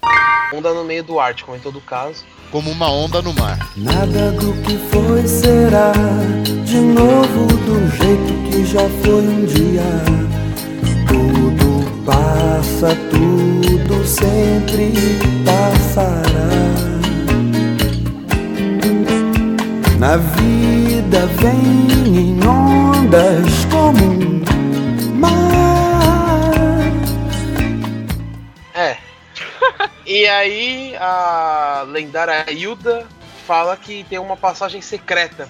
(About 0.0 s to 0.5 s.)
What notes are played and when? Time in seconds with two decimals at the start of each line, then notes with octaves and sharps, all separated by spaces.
0.03 A#5
0.06 D6
0.10 A#6
0.13 C7
0.16 G6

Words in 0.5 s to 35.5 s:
onda no meio do Ártico, em todo caso. Como uma onda no mar. Nada do que foi será de novo do jeito que já foi um dia. Tudo passa, tudo sempre passará. Na vida vem em ondas como um mar. E aí a lendária Hilda fala que tem uma passagem secreta